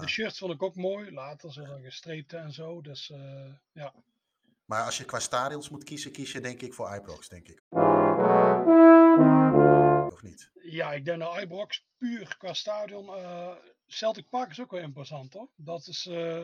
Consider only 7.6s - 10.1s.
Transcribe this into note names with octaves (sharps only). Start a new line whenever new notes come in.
G#2 E3 C#4 D#4 F4 G4
B2 F#3 G#3 A3 B3
E4
D#3 C4
D2 F4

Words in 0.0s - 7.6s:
de shirts vond ik ook mooi. Later zo dan gestreepte en zo. Dus ja. Maar als je qua stadions moet kiezen, kies je denk ik voor Ibrox, denk ik,